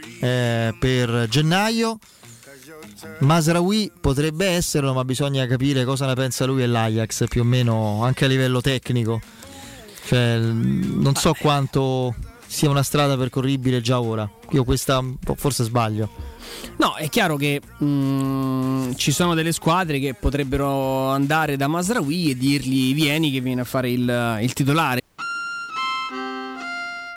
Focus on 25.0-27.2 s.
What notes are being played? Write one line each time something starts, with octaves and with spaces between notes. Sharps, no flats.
F6
C6 E6
C4 G4
F5